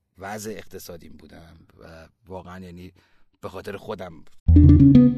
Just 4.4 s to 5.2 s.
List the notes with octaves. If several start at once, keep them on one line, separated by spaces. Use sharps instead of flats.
E2
D4
C#3
D4
C#3 C#4
B3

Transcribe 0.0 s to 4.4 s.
وضع اقتصادیم بودم و واقعا یعنی به خاطر خودم